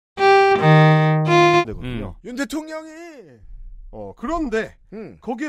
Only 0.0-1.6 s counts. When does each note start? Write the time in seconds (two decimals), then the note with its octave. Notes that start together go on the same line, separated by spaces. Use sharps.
0.19 G4
0.60 D#3
1.28 F4